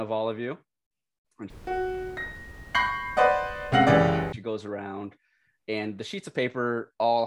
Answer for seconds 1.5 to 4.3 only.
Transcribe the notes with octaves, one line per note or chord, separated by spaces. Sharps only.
F#4
A#6
B5 C#6 G6 A#6 C7 F#7
B4 C5 D5 D#5 F#5
C#2 C3 F5 F#5 A#6 F#7
F#1 C#2 E3 G4 D5